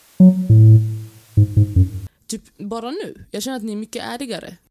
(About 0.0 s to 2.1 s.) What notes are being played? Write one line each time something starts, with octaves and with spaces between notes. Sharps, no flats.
F#3
A2
G#2
G#2
F#2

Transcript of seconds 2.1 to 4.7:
typ bara nu, jag känner att ni är mycket ärligare.